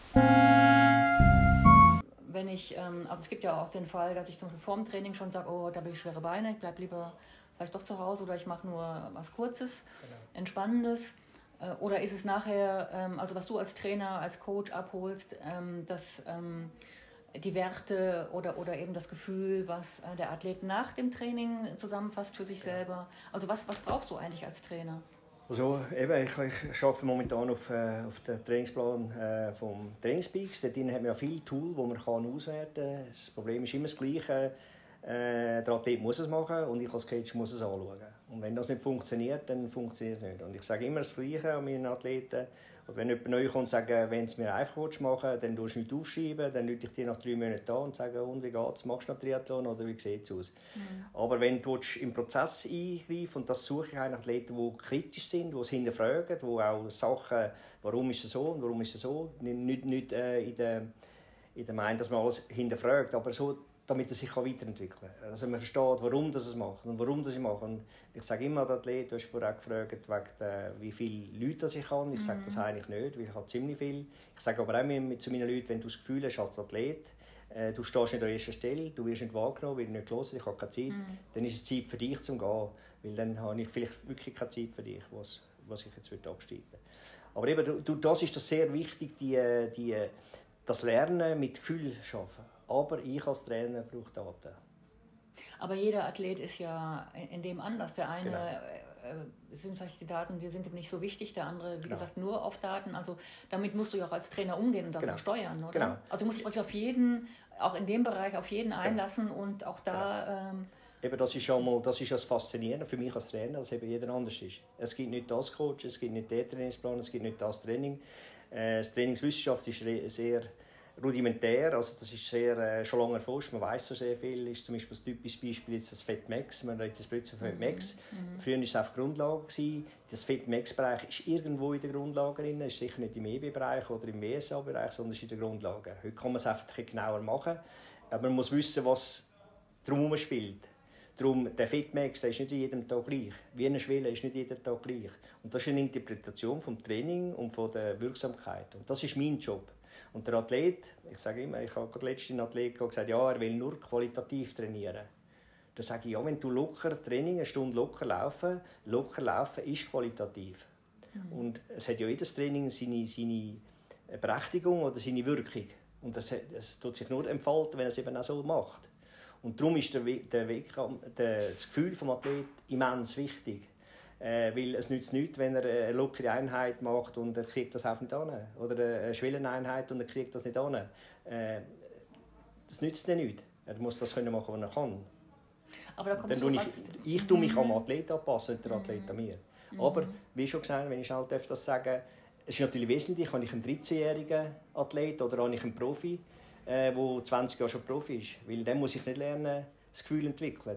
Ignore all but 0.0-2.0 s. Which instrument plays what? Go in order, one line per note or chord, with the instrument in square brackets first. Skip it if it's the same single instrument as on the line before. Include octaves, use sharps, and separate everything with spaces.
[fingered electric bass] A#2 [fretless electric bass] C4 [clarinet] C#4 [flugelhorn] F5
[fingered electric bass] D#1 F#2 [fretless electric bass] C2
[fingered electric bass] F2 E3 A3 [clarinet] C#6